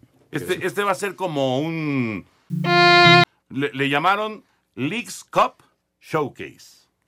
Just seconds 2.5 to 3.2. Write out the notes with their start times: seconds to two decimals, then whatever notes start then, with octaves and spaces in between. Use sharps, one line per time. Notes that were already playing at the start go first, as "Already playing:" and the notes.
Already playing: D3 F3
2.67 F4
3.05 C3 E3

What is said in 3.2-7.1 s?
Le, le llamaron Leagues Cup Showcase.